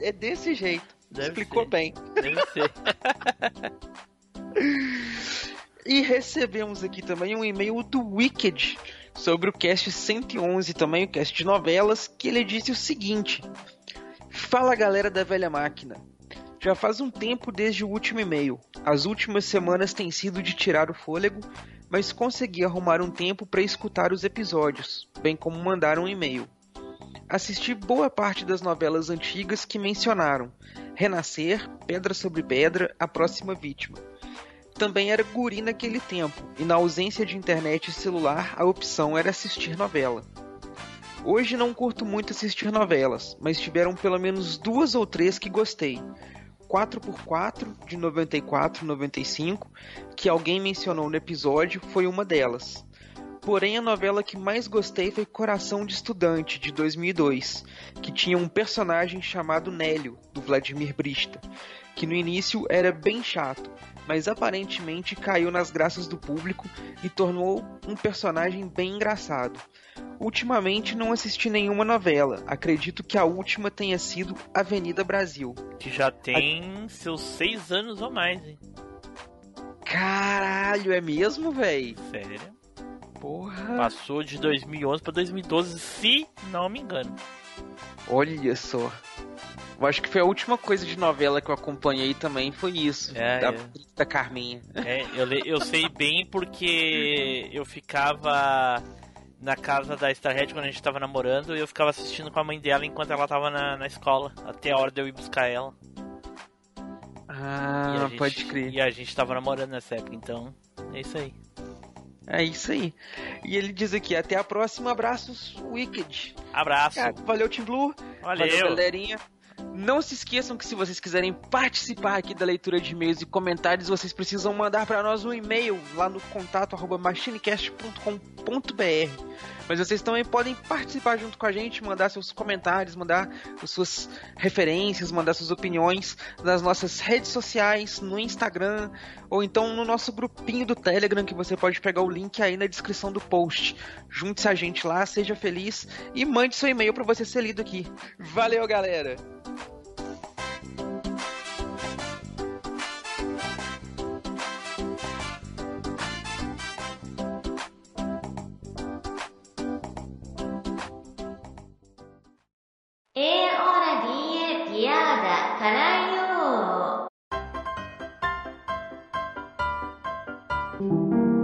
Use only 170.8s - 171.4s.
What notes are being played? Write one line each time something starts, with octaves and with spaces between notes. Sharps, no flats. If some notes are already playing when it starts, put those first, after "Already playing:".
Already playing: G3
E3
A#3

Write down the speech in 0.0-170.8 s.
É desse jeito. Deve Explicou ser. bem. Deve ser. E recebemos aqui também um e-mail do Wicked sobre o cast 111, também o cast de novelas, que ele disse o seguinte: Fala galera da velha máquina. Já faz um tempo desde o último e-mail. As últimas semanas têm sido de tirar o fôlego, mas consegui arrumar um tempo para escutar os episódios, bem como mandar um e-mail. Assisti boa parte das novelas antigas que mencionaram: Renascer, Pedra sobre Pedra, A Próxima Vítima também era guri naquele tempo, e na ausência de internet e celular, a opção era assistir novela. Hoje não curto muito assistir novelas, mas tiveram pelo menos duas ou três que gostei. 4x4 de 94 95, que alguém mencionou no episódio, foi uma delas. Porém, a novela que mais gostei foi Coração de Estudante, de 2002, que tinha um personagem chamado Nélio, do Vladimir Brista, que no início era bem chato, mas aparentemente caiu nas graças do público e tornou um personagem bem engraçado. Ultimamente não assisti nenhuma novela, acredito que a última tenha sido Avenida Brasil. Que já tem seus seis anos ou mais, hein? Caralho, é mesmo, véi? Sério? Porra. Passou de 2011 pra 2012, se não me engano. Olha só. Eu acho que foi a última coisa de novela que eu acompanhei também, foi isso. É, da, é. da Carminha. É, eu, eu sei bem porque eu ficava na casa da Starhead quando a gente tava namorando e eu ficava assistindo com a mãe dela enquanto ela tava na, na escola, até a hora de eu ir buscar ela. Ah, gente- pode crer. E a gente tava namorando nessa época, então é isso aí. É isso aí. E ele diz aqui, até a próxima, abraços, Wicked. Abraço. Cara, valeu, Team Blue. Valeu. galerinha. Não se esqueçam que se vocês quiserem participar aqui da leitura de e-mails e comentários, vocês precisam mandar para nós um e-mail lá no contato machinecast.com.br. Mas vocês também podem participar junto com a gente, mandar seus comentários, mandar as suas referências, mandar suas opiniões nas nossas redes sociais, no Instagram, ou então no nosso grupinho do Telegram, que você pode pegar o link aí na descrição do post. Junte-se a gente lá, seja feliz e mande seu e-mail para você ser lido aqui. Valeu, galera! É hora de piada, caralho!